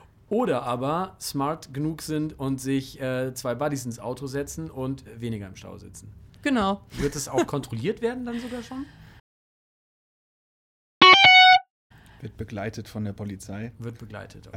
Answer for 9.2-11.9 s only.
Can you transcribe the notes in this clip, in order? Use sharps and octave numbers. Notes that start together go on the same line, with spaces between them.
F#4
G5
F#5